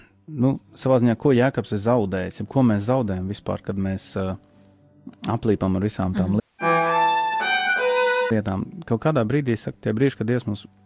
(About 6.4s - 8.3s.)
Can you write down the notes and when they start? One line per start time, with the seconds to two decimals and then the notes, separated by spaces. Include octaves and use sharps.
6.60 E3 G5
6.89 A5
7.41 F#5 G5
7.79 B4 A#5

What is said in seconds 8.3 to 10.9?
lietām. Kaut kādā brīdī, saka, tie brīži, kad Dievs mums